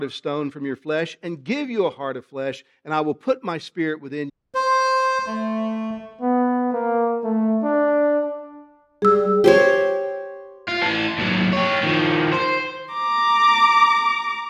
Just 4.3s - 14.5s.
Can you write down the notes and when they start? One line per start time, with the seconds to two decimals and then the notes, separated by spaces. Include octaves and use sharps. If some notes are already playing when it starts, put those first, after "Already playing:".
4.55 C5
5.27 A3
6.22 B3
6.73 A#3
7.24 A3
7.63 D4
9.02 G3 G#4 E6
9.44 G4 C5 C#5
10.69 F4
10.83 E3 A4
11.18 D#2 F#3
11.53 G4 C#5
11.83 D#3 F3
12.32 C5
12.94 A#5 D6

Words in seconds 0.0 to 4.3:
of stone from your flesh and give you a heart of flesh, and I will put my spirit within